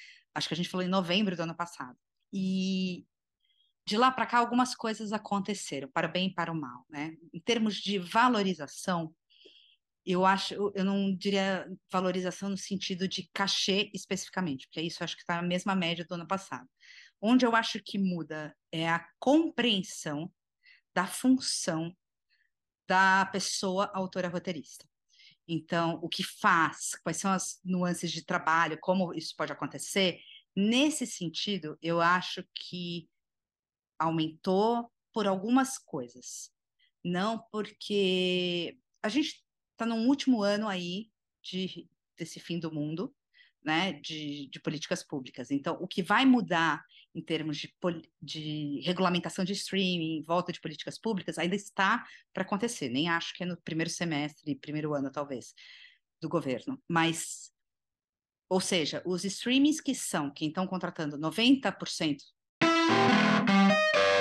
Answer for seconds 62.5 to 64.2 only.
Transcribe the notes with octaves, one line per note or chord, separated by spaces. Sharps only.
E4
A#2 G4
G#3 B3
G3
D#5
B4 D5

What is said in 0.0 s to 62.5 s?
Acho que a gente falou em novembro do ano passado. E de lá para cá, algumas coisas aconteceram, para o bem e para o mal. Né? Em termos de valorização, eu acho, eu não diria valorização no sentido de cachê especificamente, porque isso acho que está na mesma média do ano passado. Onde eu acho que muda é a compreensão da função da pessoa autora roteirista. Então, o que faz, quais são as nuances de trabalho, como isso pode acontecer, nesse sentido, eu acho que aumentou por algumas coisas. Não porque a gente está num último ano aí de, desse fim do mundo, né, de, de, políticas públicas. Então, o que vai mudar em termos de, de regulamentação de streaming, volta de políticas públicas, ainda está para acontecer. Nem acho que é no primeiro semestre, primeiro ano, talvez, do governo. Mas, ou seja, os streamings que são, quem estão contratando 90%